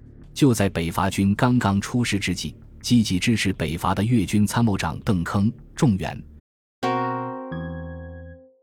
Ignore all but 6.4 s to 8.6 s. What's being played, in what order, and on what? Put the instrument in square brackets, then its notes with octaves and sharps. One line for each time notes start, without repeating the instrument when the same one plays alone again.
[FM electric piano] B2 [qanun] C4 F#4 A#4
[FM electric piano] E2 G#6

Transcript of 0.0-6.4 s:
就在北伐军刚刚出师之际，积极支持北伐的粤军参谋长邓铿、仲远